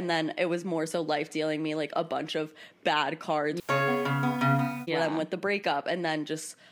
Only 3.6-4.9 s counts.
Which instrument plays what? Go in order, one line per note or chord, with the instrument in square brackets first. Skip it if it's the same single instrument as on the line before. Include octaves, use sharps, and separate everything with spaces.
[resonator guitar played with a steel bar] C#3 G#4 C#5
B3
C#3
B3
C#3
B3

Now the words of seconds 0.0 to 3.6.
And then it was more so life dealing me like a bunch of bad cards